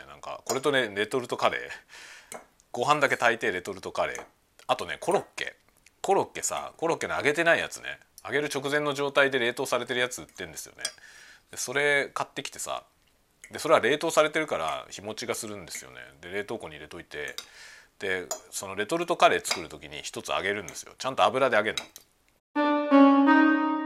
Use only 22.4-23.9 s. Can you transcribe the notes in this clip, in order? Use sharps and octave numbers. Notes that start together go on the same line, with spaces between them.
D4
C#4
D#4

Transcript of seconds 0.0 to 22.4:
なんかこれとねレトルトカレー。ご飯だけ炊いてレトルトカレー。あとねコロッケ。コロッケさコロッケの揚げてないやつね。揚げる直前の状態で冷凍されてるやつ売ってんですよね。でそれ買ってきてさ。でそれは冷凍されてるから日持ちがするんですよね。で冷凍庫に入れといて。でそのレトルトカレー作る時に一つ揚げるんですよ。ちゃんと油で揚げるの。